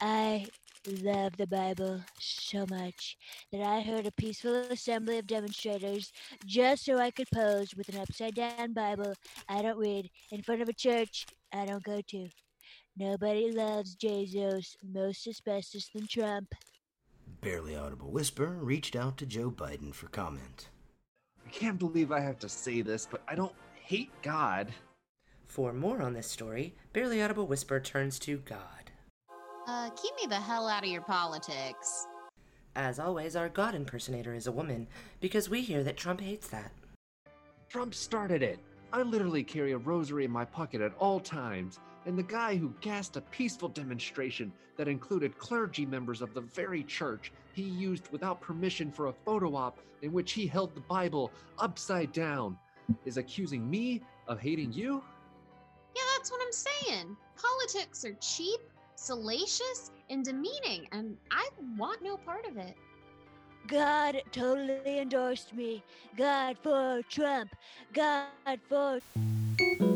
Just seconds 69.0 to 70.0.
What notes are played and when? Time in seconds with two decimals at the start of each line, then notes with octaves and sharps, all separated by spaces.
69.16 A2
69.59 F4 F#4 C#7
69.80 F#3 G#3 F4 B4